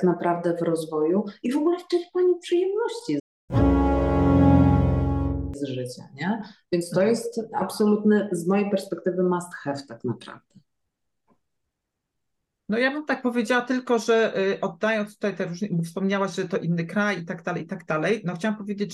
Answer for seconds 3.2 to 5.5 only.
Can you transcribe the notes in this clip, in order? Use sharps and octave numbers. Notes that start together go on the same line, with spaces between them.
C2 F2 C#4